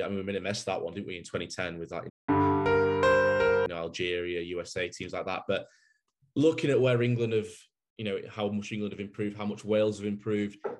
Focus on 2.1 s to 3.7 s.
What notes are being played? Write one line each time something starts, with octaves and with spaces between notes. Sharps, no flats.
G2 D3 G3
A#4
C5
A#4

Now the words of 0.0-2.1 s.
I mean, we made a mess that one, didn't we, in 2010 with like, you